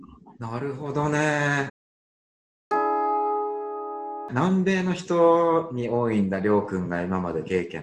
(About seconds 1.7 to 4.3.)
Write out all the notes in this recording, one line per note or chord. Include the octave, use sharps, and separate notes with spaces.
D4 E4 G#4